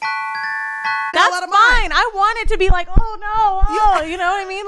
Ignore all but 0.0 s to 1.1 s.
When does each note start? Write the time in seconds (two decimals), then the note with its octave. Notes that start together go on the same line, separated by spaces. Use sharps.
0.02 A5 C#6 F#6 B6 D7
0.35 G#6
0.44 A6
0.84 A5 C#6 F#6 G#6 B6